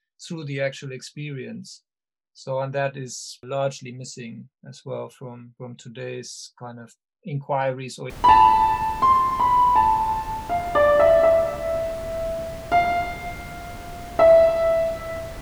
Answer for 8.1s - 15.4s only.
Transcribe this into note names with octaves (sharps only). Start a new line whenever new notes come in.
B5
A5
C6
B5
A5
F5
D5
E5
E5
F5
E5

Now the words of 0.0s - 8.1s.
through the actual experience. So, and that is largely missing as well from from today's kind of inquiries or